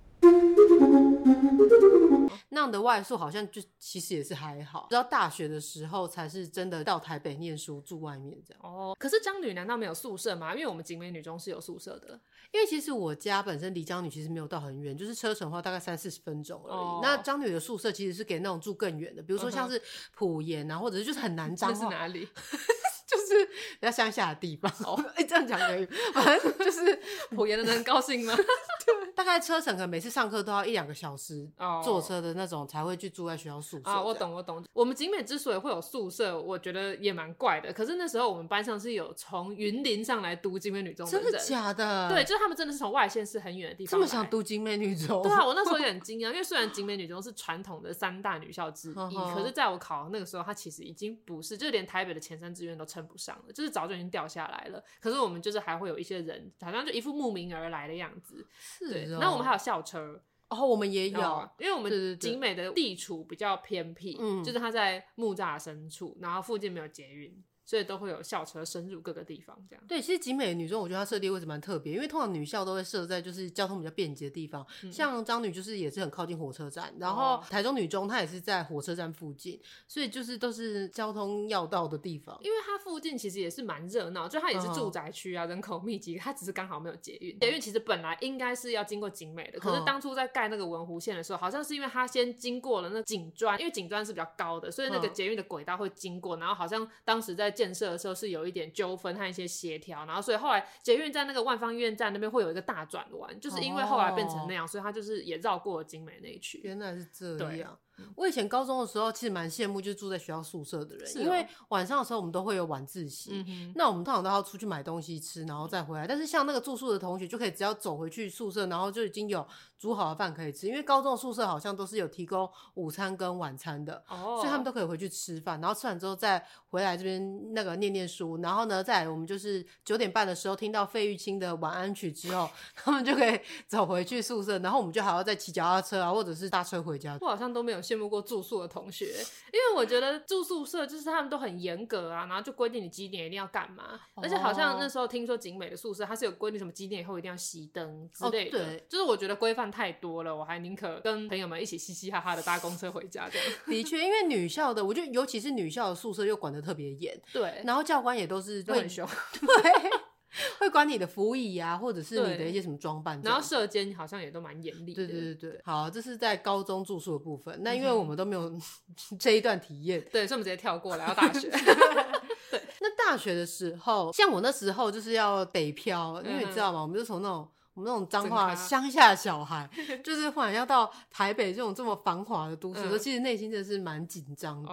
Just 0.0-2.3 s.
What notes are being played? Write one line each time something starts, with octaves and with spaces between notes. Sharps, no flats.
F4
G#4
F4
C#4
C#4
C4
C#4
G#4
A#4
G4
F4
E4
C#4